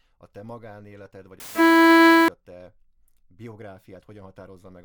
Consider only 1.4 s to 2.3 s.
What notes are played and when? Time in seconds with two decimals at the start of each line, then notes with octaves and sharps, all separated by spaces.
1.57 E4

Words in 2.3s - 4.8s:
a te biográfiát hogyan határozza meg